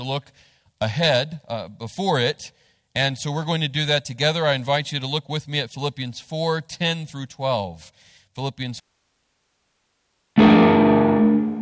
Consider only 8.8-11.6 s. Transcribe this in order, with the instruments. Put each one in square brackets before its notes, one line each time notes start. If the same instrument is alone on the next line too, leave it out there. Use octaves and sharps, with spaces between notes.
[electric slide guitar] A3 D4 G#4 A#4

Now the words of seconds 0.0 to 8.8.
look ahead uh, before it. And so we're going to do that together. I invite you to look with me at Philippians 4:10 through 12. Philippians